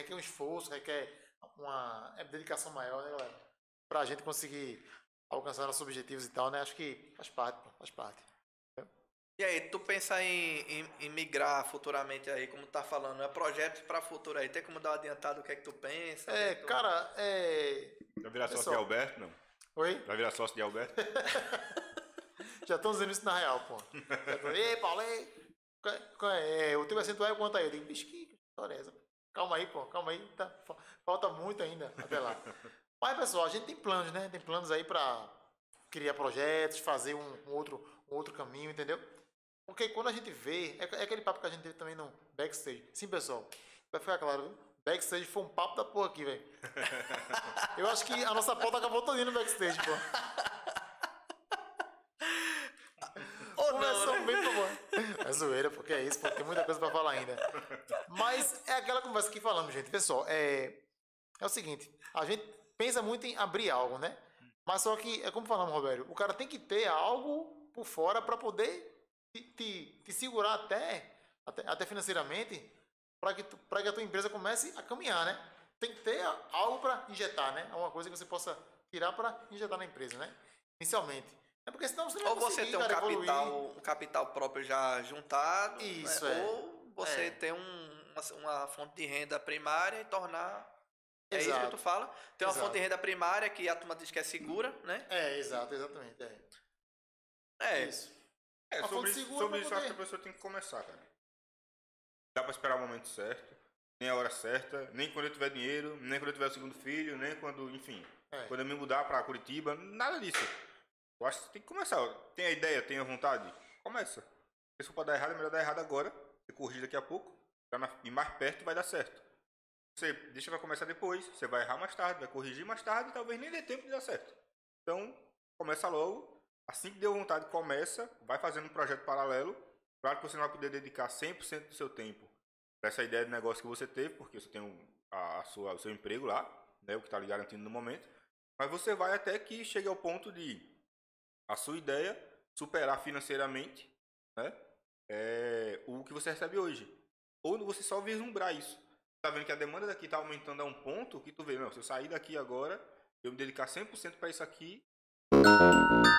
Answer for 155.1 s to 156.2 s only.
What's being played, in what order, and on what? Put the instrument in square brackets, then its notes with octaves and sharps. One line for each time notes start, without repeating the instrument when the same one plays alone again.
[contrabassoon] C#2
[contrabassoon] G#2 [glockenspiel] A#5 E6 F#6
[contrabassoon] F2
[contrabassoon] E1 [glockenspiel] F7
[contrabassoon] A#1
[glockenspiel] D#6 G6 A6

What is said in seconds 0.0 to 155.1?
Requer um esforço, requer uma é, dedicação maior, né, galera? Pra gente conseguir alcançar nossos objetivos e tal, né? Acho que faz parte, pô, faz parte. E aí, tu pensa em, em, em migrar futuramente aí, como tá falando, é projetos pra futuro aí. Tem como dar uma adiantada o que é que tu pensa? É, que tu- cara, é. Vai virar sócio Pessoal. de Alberto? Não. Oi? Vai virar sócio de Alberto? Já estão dizendo isso na real, pô. Ei, Paulo, ei, qual é- qual é, o teu percentual é quanto aí? Eu digo, bicho, que história é essa? Calma aí, pô, calma aí. Tá, fa- falta muito ainda até lá. Mas, pessoal, a gente tem planos, né? Tem planos aí pra criar projetos, fazer um, um outro, um outro caminho, entendeu? Porque quando a gente vê, é, é aquele papo que a gente teve também no backstage. Sim, pessoal, vai ficar claro, viu? Backstage foi um papo da porra aqui, velho. Eu acho que a nossa pauta acabou todinha no backstage, pô. Ou não, Conversão né? bem boa. É zoeira, porque é isso, pô, tem muita coisa pra falar ainda. Mas é aquela conversa que falamos, gente. Pessoal, é, é o seguinte: a gente pensa muito em abrir algo, né? Mas só que, é como falamos, Roberto, o cara tem que ter algo por fora para poder te, te, te segurar até, até, até financeiramente, para que, tu- que a tua empresa comece a caminhar, né? Tem que ter algo para injetar, né? Alguma coisa que você possa tirar para injetar na empresa, né? Inicialmente. É porque senão você não Ou você tem um cara, capital, evoluir. um capital próprio já juntado, Isso, né? é. ou você É. tem um- uma, uma fonte de renda primária e tornar. É isso Exato. que tu fala? Tem uma Exato. fonte de renda primária que a turma diz que é segura, né? É, exato, exatamente. É. É. Isso. É, Uma sobre, fonte isso- segura sobre isso, acho que poder- a pessoa tem que começar, cara. Dá pra esperar o momento certo, nem a hora certa, nem quando eu tiver dinheiro, nem quando eu tiver o segundo filho, nem quando, enfim, É. quando eu me mudar pra Curitiba, nada disso. Eu acho que você tem que começar. Tem a ideia, tem a vontade? Começa. Se for pra dar errado, é melhor dar errado agora, você corrigir daqui a pouco, pra na- ir mais perto vai dar certo. Você deixa pra começar depois, você vai errar mais tarde, vai corrigir mais tarde e talvez nem dê tempo de dar certo. Então, começa logo. Assim que deu vontade, começa, vai fazendo um projeto paralelo. Claro que você não vai poder dedicar 100% do seu tempo para essa ideia de negócio que você teve, porque você tem a, a sua, o seu emprego lá, né, o que está lhe garantindo no momento. Mas você vai até que chegue ao ponto de a sua ideia superar financeiramente né, é, o que você recebe hoje. Ou você só vislumbrar isso. Tá vendo que a demanda daqui tá aumentando a um ponto que tu vê, não, se eu sair daqui agora, eu me dedicar 100% para isso aqui,